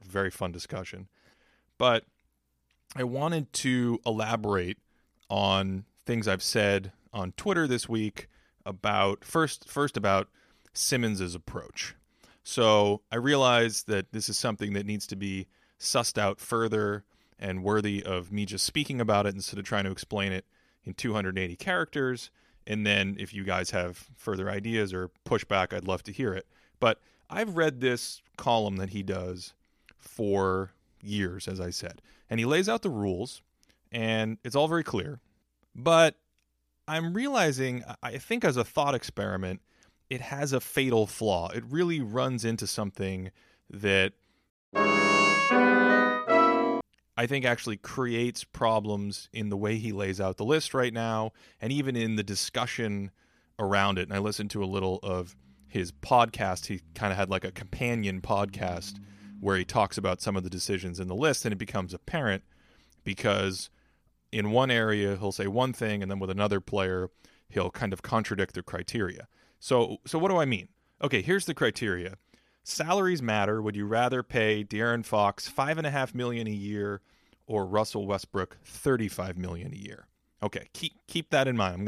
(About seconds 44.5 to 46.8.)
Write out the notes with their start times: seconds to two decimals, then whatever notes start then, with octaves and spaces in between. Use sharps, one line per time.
44.73 G2 E3 G#3 D#4 C#5
45.50 G#2 G3 B3
45.89 D#5
46.27 B2 A#3 C#4 E4 E5